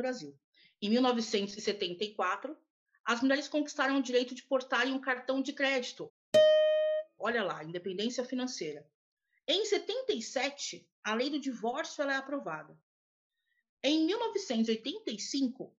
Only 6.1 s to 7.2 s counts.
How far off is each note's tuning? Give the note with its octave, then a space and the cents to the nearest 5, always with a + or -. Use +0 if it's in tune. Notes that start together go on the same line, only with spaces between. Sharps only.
D#5 -10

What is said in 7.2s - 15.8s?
Olha lá, independência financeira. Em 77, a lei do divórcio é aprovada. Em 1985,